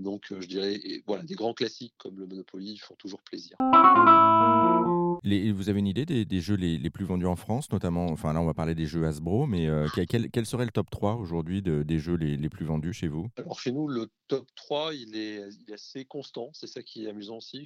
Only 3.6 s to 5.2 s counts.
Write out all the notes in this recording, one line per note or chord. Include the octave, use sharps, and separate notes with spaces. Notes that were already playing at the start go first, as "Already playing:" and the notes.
Already playing: C4
C#4 E4
F#4
A2 F4
E4
A2
A#3
F3
F3